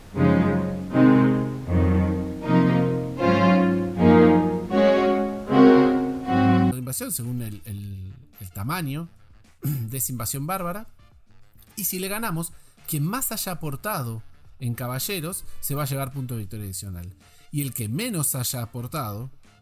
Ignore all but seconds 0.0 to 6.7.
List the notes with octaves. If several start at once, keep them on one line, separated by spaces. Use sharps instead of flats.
F#2 C#3 F3 G#3 D#4
C3 D#3 G#3 C4 D#4
F2 D#3 F#3
C3 F3 A#3 D#4
G#2 F#3 C#4 F4 C5
F#2 F3 A#3 D#4 G#4
G#3 C#4 F#4 C#5
C#3 G#3 C4 F#4 A#4
G#2 F#3 C4 F#4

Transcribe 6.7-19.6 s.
la invasión según el, el tamaño de esa invasión bárbara. Y si le ganamos, quien más haya aportado en caballeros se va a llevar punto de victoria adicional. Y el que menos haya aportado